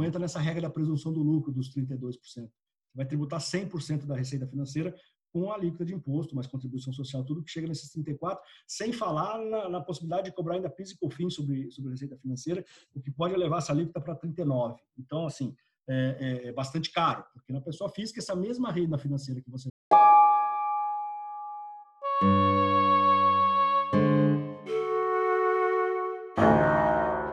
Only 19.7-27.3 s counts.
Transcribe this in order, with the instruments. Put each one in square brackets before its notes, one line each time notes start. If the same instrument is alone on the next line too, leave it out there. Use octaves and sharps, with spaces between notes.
[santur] G#5 D6
[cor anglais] C#5
[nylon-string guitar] G2
[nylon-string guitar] D3 G#3 [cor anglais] C5
[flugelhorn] F#4 [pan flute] A4
[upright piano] A1 D2 [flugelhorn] D#4 [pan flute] D#5